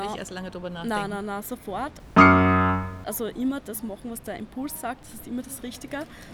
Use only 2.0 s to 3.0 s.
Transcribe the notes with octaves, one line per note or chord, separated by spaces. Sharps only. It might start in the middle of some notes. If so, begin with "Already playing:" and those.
F#2 D6 D#6 F6 C7 C#7